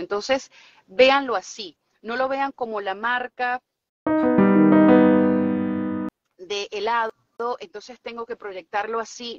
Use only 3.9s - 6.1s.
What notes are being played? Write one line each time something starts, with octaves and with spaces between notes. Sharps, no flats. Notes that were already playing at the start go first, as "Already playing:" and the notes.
D#4
B3
G3
D#3
D#4
B3